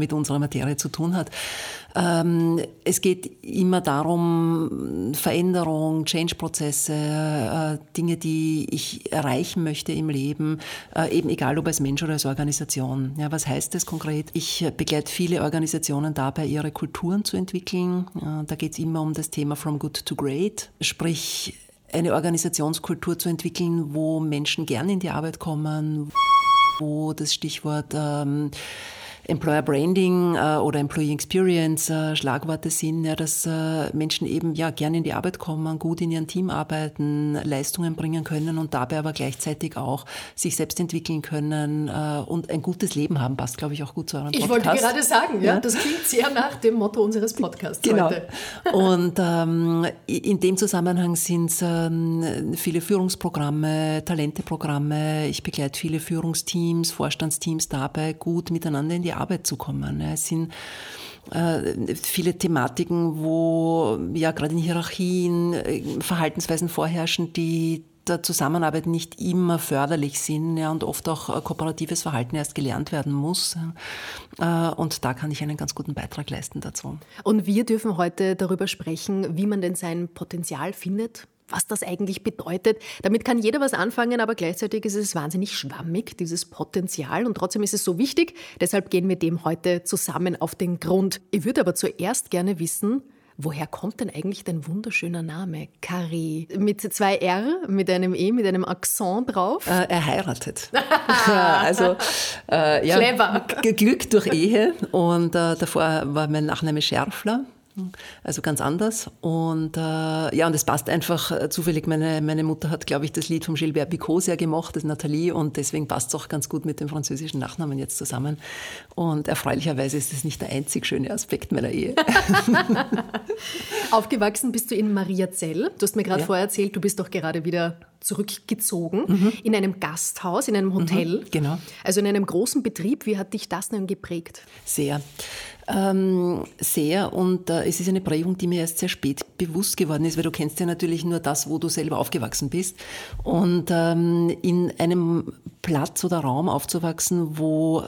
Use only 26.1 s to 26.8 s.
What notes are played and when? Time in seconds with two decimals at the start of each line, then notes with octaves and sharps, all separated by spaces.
26.15 C#6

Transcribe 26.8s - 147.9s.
wo das Stichwort ähm, Employer Branding äh, oder Employee Experience äh, Schlagworte sind, ja, dass äh, Menschen eben ja gerne in die Arbeit kommen, gut in ihrem Team arbeiten, Leistungen bringen können und dabei aber gleichzeitig auch sich selbst entwickeln können äh, und ein gutes Leben haben. Passt, glaube ich, auch gut zu eurem Podcast. Ich wollte gerade sagen, ja, ja, das klingt sehr nach dem Motto unseres Podcasts genau. heute. Und ähm, in dem Zusammenhang sind es ähm, viele Führungsprogramme, Talenteprogramme. Ich begleite viele Führungsteams, Vorstandsteams dabei, gut miteinander in die Arbeit zu kommen. Es sind äh, viele Thematiken, wo ja gerade in Hierarchien äh, Verhaltensweisen vorherrschen, die der Zusammenarbeit nicht immer förderlich sind ja, und oft auch äh, kooperatives Verhalten erst gelernt werden muss. Und da kann ich einen ganz guten Beitrag leisten dazu. Und wir dürfen heute darüber sprechen, wie man denn sein Potenzial findet was das eigentlich bedeutet. Damit kann jeder was anfangen, aber gleichzeitig ist es wahnsinnig schwammig, dieses Potenzial. Und trotzdem ist es so wichtig. Deshalb gehen wir dem heute zusammen auf den Grund. Ich würde aber zuerst gerne wissen, Woher kommt denn eigentlich dein wunderschöner Name? Carré. Mit zwei R, mit einem E, mit einem Akzent drauf? Äh, er heiratet. also, äh, ja, Clever. Glück durch Ehe. Und äh, davor war mein Nachname Scherfler. Also ganz anders. Und äh, ja, und es passt einfach äh, zufällig. Meine, meine Mutter hat, glaube ich, das Lied von Gilbert Picot sehr gemocht, das Nathalie, und deswegen passt es auch ganz gut mit dem französischen Nachnamen jetzt zusammen. Und erfreulicherweise ist es nicht der einzig schöne Aspekt meiner Ehe. Aufgewachsen bist du in Mariazell. Du hast mir gerade ja. vorher erzählt, du bist doch gerade wieder zurückgezogen mhm. in einem Gasthaus, in einem Hotel. Mhm, genau. Also in einem großen Betrieb. Wie hat dich das denn geprägt? Sehr. Ähm, sehr und äh, es ist eine Prägung, die mir erst sehr spät bewusst geworden ist, weil du kennst ja natürlich nur das, wo du selber aufgewachsen bist. Und ähm, in einem Platz oder Raum aufzuwachsen, wo